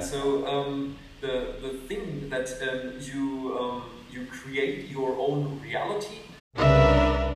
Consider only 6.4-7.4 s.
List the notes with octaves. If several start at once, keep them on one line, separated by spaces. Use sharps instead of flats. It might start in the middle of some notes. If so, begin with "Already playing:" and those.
C2 C#3 D4 A#4 B4 E5